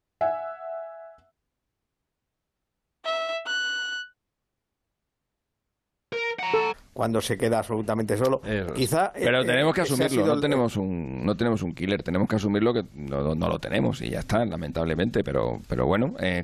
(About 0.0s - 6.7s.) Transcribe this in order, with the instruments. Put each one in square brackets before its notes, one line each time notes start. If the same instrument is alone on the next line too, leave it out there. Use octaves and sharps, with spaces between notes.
[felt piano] E5 F#5 G#5
[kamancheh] E5
F#6
[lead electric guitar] A#4
F#5 A#5
[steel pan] A4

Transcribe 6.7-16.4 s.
cuando se queda absolutamente solo. Quizá. Pero eh, tenemos que ha asumirlo, no el- tenemos un no tenemos un killer, tenemos que asumirlo que no, no lo tenemos y ya está, lamentablemente, pero pero bueno, eh,